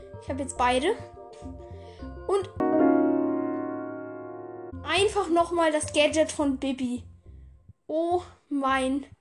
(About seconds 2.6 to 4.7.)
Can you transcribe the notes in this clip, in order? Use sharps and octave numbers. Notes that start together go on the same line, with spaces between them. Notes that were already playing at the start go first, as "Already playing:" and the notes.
Already playing: A#3 C#4 D#4 F#4
D#4
C#4 F4